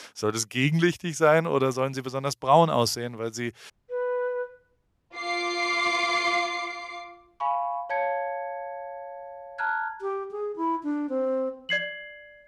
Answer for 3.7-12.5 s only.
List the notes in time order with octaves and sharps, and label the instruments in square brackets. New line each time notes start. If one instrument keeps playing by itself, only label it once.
[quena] B4
[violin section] F4 D6 C7
[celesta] F5 G#5 B5 C#6
C#5 F5 A5 G#6 C#7
A5 A#5 F6 F#6 G#6
[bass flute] G4
G#4
E4
D4
C4
[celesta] D5 G#6 C7 F#7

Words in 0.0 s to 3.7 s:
Soll das gegenlichtig sein oder sollen sie besonders braun aussehen, weil sie